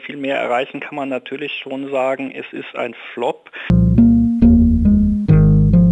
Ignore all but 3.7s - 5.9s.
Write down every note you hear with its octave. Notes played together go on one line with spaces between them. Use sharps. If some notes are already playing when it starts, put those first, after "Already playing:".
Already playing: C2 A#2 F3
A#3
F1 D#2 A#3
G#3
G#1 G#2 D#3
F3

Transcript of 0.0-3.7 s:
viel mehr erreichen, kann man natürlich schon sagen, es ist ein Flop,